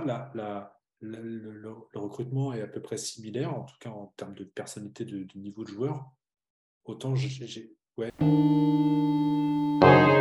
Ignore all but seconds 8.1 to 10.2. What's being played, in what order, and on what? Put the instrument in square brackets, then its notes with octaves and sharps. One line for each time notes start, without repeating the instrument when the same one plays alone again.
[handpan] D#3 [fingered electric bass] D4
[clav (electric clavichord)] F#2 [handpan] C#3 C#5 [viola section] D#4 G#4 C5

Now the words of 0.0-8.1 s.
La, le, recrutement est à peu près similaire, en tout cas en termes de personnalité, de, niveau de joueur. Autant j'ai